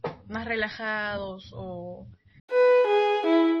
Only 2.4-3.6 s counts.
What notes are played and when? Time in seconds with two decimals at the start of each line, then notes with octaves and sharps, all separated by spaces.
2.51 B4
2.87 G#4
3.26 E4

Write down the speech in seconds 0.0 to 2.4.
más relajados o